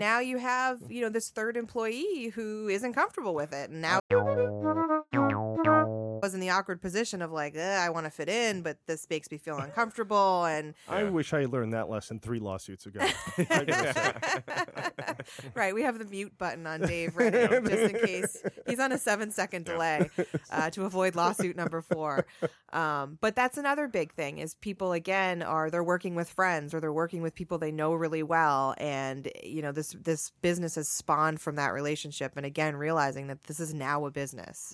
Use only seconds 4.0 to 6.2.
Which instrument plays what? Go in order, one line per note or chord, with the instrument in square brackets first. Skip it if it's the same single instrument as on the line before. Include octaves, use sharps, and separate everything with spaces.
[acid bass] G#2 [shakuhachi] B4
[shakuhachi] C#5
B4
D#4
E4
D#4
[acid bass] B2 [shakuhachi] C#4
[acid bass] A2
G#2
A2
[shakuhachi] E4
[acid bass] A2 [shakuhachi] D#4